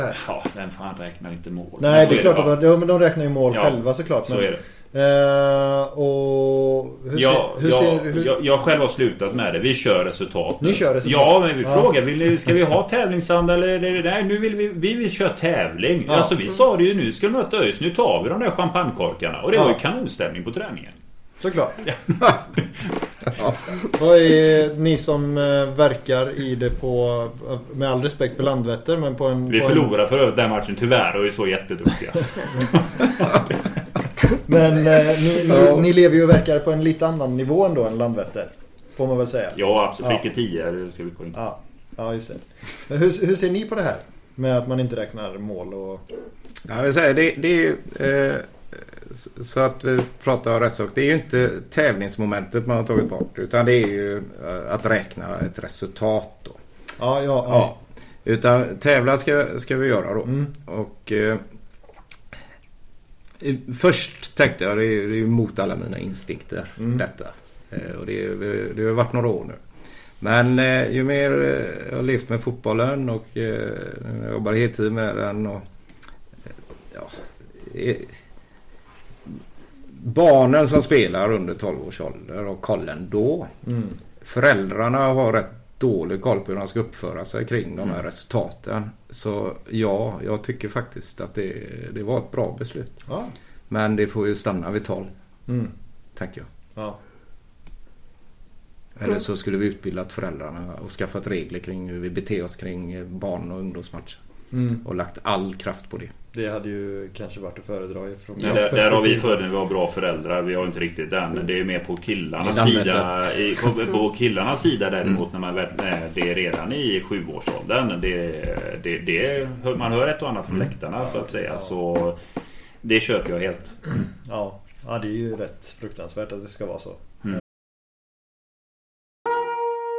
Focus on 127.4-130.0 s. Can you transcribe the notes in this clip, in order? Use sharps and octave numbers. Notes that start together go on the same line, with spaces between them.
A#4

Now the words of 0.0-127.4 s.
här. Ja, vem fan räknar inte mål? Nej, så det är klart va? att de, ja, men de räknar ju mål Ja, själva såklart. Så Men, är det. Eh, och hur Ja, ser, hur jag, ser hur, jag, jag själv har slutat med det. Vi kör resultat. Ni kör resultat? Ja, men vi Ja. frågar. Vill ni, ska vi ha tävlingsanda eller? Nej, nu vill vi, vi vill köra tävling. Ja. Alltså vi sa det ju nu. Ska vi möta ÖIS. Nu tar vi de där champagnekorkarna. Och det Ja. var ju kanonstämning på träningen. Såklart. Vad är ni som eh, verkar i det på, med all respekt för Landvetter, men på en... Vi på en, förlorade för övrigt den matchen tyvärr och är så jätteduktiga. Men eh, ni, ni, Ja. ni lever ju och verkar på en lite annan nivå ändå än Landvetter. Får man väl säga. Ja, absolut. Ja. Fick en 10. Det ska vi gå in på. Ja, ja just det. Hur, hur ser ni på det här? Med att man inte räknar mål och... Jag vill säga, det, det är ju... Eh, så- att vi pratar rätt sak. Det är ju inte tävlingsmomentet man har tagit bort. Utan det är ju eh, att räkna ett resultat då. Ja, ja, ja. Ja. Utan tävla ska, ska vi göra då. Mm. Och eh, Först tänkte jag det är, är mot alla mina instinkter Mm. detta. Eh, och det, är- det har varit några år nu. Men eh, ju mer eh, jag har levt med fotbollen och jag jobbar heltid med den och ja, Barnen som spelar under 12 års ålder och kollen då. Mm. Föräldrarna har rätt dålig koll på hur de ska uppföra sig kring de här Mm. resultaten. Så ja, jag tycker faktiskt att det, det var ett bra beslut. Ja. Men det får ju stanna vid 12, Mm. tänker jag. Ja. Eller så skulle vi utbildat föräldrarna och skaffat regler kring hur vi beter oss kring barn och ungdomsmatcher. Mm. Och lagt all kraft på det. Det hade ju kanske varit att föredra ifrån Men där, där har vi för när vi har bra föräldrar. Vi har inte riktigt den. Det är mer på killarnas sida. I, på, killarnas sida däremot när man när det är redan i sjuårsåldern. Det, det, det, man hör ett och annat från läktarna så att säga. Ja. Så det köper jag helt. Ja. ja, det är ju rätt fruktansvärt att det ska vara så. Mm.